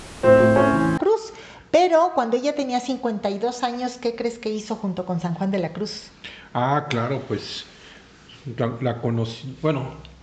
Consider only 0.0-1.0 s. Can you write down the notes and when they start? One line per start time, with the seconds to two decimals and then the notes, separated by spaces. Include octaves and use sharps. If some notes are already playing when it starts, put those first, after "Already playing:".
0.23 A2 C4
0.40 A2
0.56 A2 C#4
0.73 E3